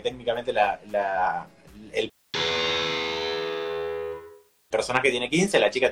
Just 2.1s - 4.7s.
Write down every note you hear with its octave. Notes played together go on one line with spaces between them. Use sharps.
G#4 B4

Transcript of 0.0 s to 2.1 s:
técnicamente la, la- el